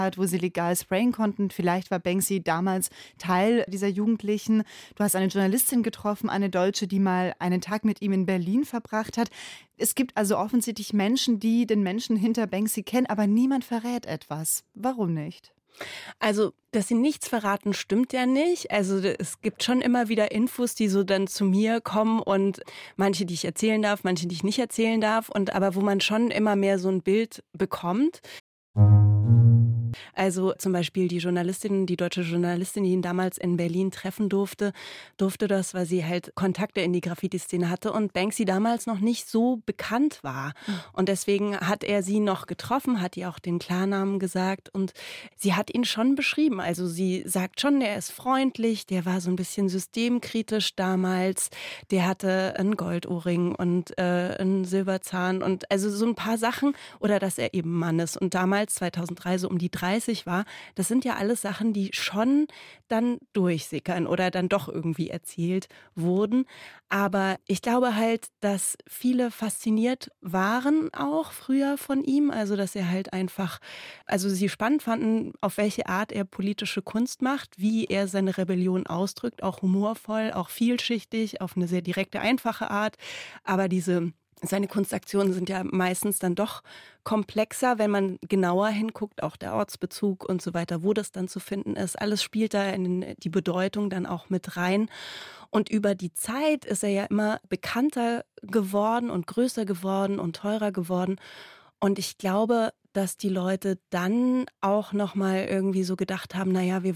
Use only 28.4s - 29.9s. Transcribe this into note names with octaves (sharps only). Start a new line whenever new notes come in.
G#2
A#2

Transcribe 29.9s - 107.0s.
Also zum Beispiel die Journalistin, die deutsche Journalistin, die ihn damals in Berlin treffen durfte, durfte das, weil sie halt Kontakte in die Graffiti-Szene hatte und Banksy damals noch nicht so bekannt war. Hm. Und deswegen hat er sie noch getroffen, hat ihr auch den Klarnamen gesagt und sie hat ihn schon beschrieben. Also sie sagt schon, er ist freundlich, der war so ein bisschen systemkritisch damals, der hatte einen Goldohrring und äh, einen Silberzahn und also so ein paar Sachen oder dass er eben Mann ist und damals 2003 so um die 30 war, das sind ja alles Sachen, die schon dann durchsickern oder dann doch irgendwie erzählt wurden. Aber ich glaube halt, dass viele fasziniert waren auch früher von ihm, also dass er halt einfach, also sie spannend fanden, auf welche Art er politische Kunst macht, wie er seine Rebellion ausdrückt, auch humorvoll, auch vielschichtig, auf eine sehr direkte, einfache Art. Aber diese seine Kunstaktionen sind ja meistens dann doch komplexer, wenn man genauer hinguckt, auch der Ortsbezug und so weiter, wo das dann zu finden ist. Alles spielt da in die Bedeutung dann auch mit rein. Und über die Zeit ist er ja immer bekannter geworden und größer geworden und teurer geworden. Und ich glaube, dass die Leute dann auch nochmal irgendwie so gedacht haben, naja, wir